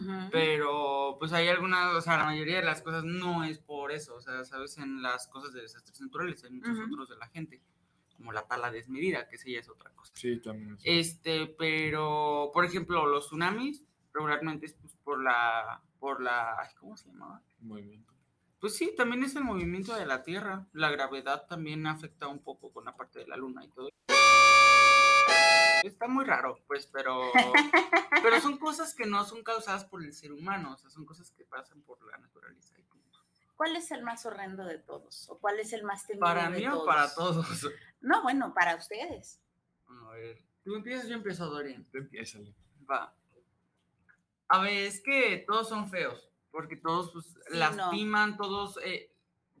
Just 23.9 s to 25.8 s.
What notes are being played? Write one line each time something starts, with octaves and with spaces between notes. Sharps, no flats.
C#5 D6
E5 G#5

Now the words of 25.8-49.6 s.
Está muy raro, pues, pero, pero son cosas que no son causadas por el ser humano, o sea, son cosas que pasan por la naturaleza y ¿Cuál es el más horrendo de todos? ¿O cuál es el más temible ¿Para de mí todos? o para todos? No, bueno, para ustedes. A ver, tú empiezas, yo empiezo, Dorian. Tú empiézale. Va. A ver, es que todos son feos, porque todos pues, Sí, lastiman, todos, eh,